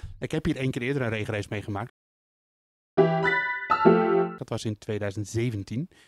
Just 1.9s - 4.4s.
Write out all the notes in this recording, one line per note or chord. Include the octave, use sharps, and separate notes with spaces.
E3 E4 G4
B5 F#6 A6 B6
A5 E6 F6
F3 A3 G4 A4